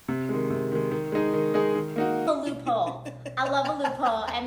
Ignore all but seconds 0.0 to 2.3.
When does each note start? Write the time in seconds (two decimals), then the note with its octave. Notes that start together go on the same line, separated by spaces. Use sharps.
0.08 C3
0.29 D#3 G#3
0.50 C3
0.72 D#3 G#3
0.91 D#3
1.12 G#3 D#4 G#4
1.33 D#3
1.54 G#3 D#4 G#4
1.75 D#3
1.96 A#3 D#4 F#4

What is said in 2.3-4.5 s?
a loophole. I love a loophole. And